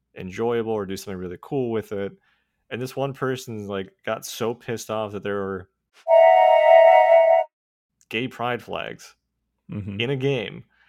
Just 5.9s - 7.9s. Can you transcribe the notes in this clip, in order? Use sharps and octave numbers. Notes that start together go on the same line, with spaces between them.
D#5 E5 F#5 A#5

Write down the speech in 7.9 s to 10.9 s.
gay pride flags Mhm. in a game.